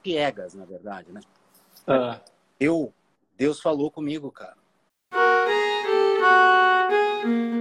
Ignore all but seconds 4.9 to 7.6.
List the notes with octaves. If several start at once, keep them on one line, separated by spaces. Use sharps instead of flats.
F#4 A#4
G#4 A#5
G4 A4
F#4
G#4
A#3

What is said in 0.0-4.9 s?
piegas, na verdade, né? Ah. Eu, Deus falou comigo, cara.